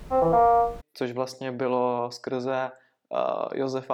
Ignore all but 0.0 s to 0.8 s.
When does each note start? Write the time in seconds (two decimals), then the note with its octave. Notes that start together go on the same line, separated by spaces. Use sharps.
0.11 C4
0.21 E3
0.32 A#3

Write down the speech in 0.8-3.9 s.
což vlastně bylo skrze uh, Josefa